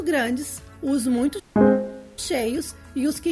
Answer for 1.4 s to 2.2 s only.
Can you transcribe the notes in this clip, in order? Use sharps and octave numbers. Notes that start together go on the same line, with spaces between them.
G#3 C4